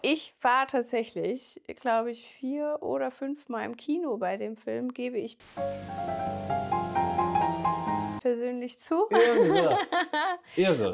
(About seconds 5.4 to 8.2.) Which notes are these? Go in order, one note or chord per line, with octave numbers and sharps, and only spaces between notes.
G1 C#5 F5
F2
G5
F2 F5
E5 G5
E5 G5
G1
C3 F5 G#5
F3 G#5 C6
F2 G5 A#5
F3 G#5 C6
G#5
E3 G5 A#5
E3 G#5 C6
G#2 G5 A#5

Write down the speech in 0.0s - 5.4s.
Ich war tatsächlich, glaube ich, vier oder fünfmal im Kino bei dem Film, gebe ich